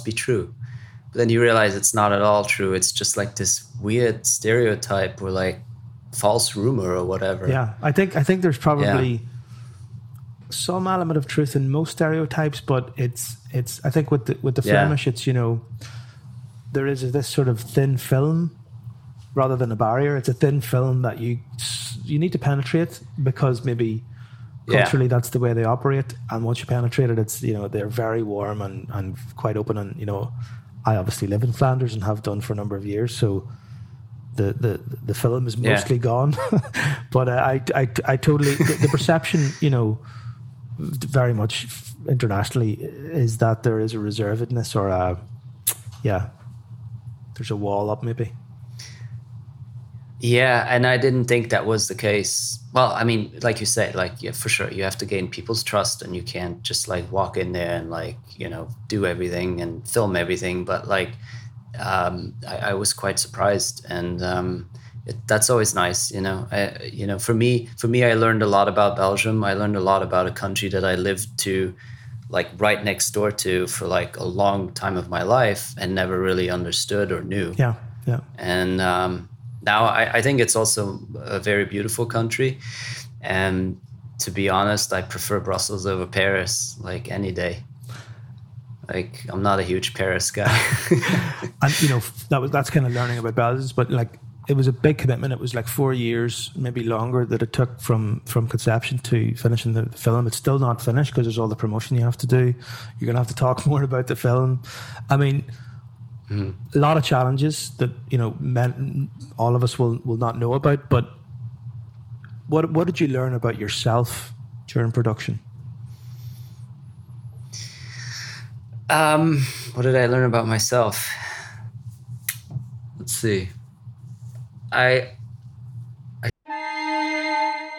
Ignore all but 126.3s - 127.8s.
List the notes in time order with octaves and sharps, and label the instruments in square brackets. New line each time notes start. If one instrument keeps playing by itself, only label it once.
[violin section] D#4 C7 [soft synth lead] A5